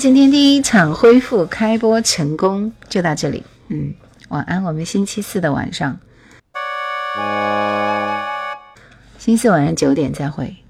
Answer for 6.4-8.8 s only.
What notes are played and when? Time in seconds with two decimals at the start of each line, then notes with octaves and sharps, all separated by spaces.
6.55 C#5 D5 F#5
7.17 G#2 G#5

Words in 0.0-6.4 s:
今天第一场恢复开播成功，就到这里。嗯，晚安。我们星期四的晚上，